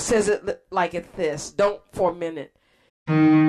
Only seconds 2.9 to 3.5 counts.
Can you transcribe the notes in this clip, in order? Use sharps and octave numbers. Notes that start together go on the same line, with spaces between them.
D#3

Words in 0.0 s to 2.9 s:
It says it like it this Don't for a minute